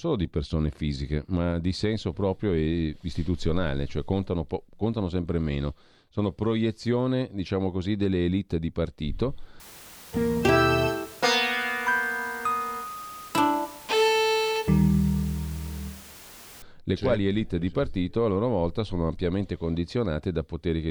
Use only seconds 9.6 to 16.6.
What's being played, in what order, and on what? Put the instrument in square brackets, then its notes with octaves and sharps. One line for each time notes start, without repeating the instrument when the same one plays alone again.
[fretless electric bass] D1 A1 A#3 [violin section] A#4
[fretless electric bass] D#2 B2 [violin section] A3 E6 G6 [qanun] E4 G4
[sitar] A#3 B3
[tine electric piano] B5 G6
D#6
[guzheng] D4 E4
[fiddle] A4
[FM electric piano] D2 D#3 G3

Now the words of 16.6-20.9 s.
le Sì, quali elite di partito a loro volta sono ampiamente condizionate da poteri che